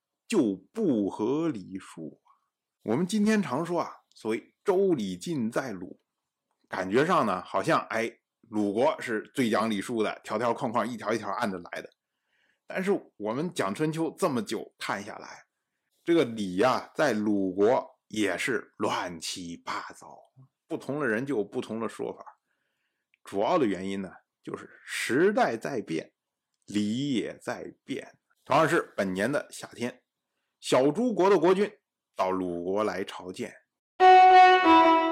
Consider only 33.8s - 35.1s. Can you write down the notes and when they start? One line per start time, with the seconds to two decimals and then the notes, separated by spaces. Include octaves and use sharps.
34.01 F#4
34.32 F#4
34.65 E4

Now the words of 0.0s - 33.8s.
就不合礼数啊。我们今天常说啊，所谓周礼尽在鲁，感觉上呢，好像哎，鲁国是最讲礼数的，条条框框一条一条按着来的。但是我们讲春秋这么久看下来，这个礼呀，在鲁国也是乱七八糟，不同的人就有不同的说法。主要的原因呢，就是时代在变，礼也在变。同样是本年的夏天，小诸国的国君到鲁国来朝见，